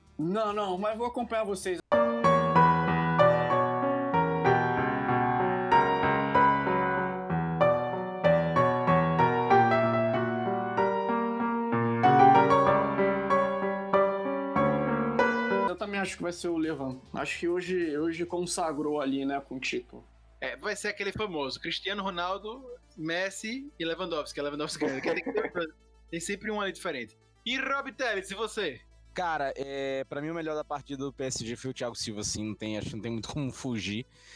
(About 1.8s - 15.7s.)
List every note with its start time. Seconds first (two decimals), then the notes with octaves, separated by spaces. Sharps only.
1.92 A#3 D5 D6
2.24 E2 C#5 C#6
2.55 E2 B4 B5
2.88 E2
3.19 B2 D5 D6
3.50 B2 C#5 C#6
3.82 C#4
4.13 E2 A#4 A#5
4.45 B2 G4 G5
4.77 C#2
5.08 B2
5.40 F#3
5.71 C#2 A#4 A#5
6.03 C#2
6.34 C#2 B4 B5
6.67 F#3
6.97 F#3
7.30 E2
7.61 B2 D5 D6
7.93 F#3
8.24 E2 D5 D6
8.56 B2 C#5 C#6
8.87 E2 C#5 C#6
9.19 B2 A#4 A#5
9.50 A#2 G4 G5
9.71 E5
9.83 A#2
9.93 E5
10.14 A#2 F#4 F#5
10.46 G3
10.77 G3 A#4 A#5
11.09 A#3
11.40 A#3
11.72 A#2
12.03 C#3 F#4 F#5
12.19 G4 G5
12.34 G3 A#4 A#5
12.50 C#5 C#6
12.66 C#2 D5 D6
12.98 G3
13.30 G3 C#5 C#6
13.62 G3
13.93 G3 D5 D6
14.25 C#4
14.56 D2 C#5 C#6
14.87 A#3
15.19 A#3 B4 B5
15.51 G3